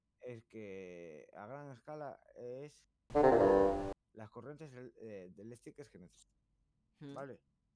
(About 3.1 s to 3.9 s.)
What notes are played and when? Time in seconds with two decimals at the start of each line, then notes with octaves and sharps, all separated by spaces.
3.15 D3
3.23 C3
3.31 A#2
3.40 G2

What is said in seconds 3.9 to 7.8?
las corrientes el- eh, de eléctricas que necesitas. ¿Vale?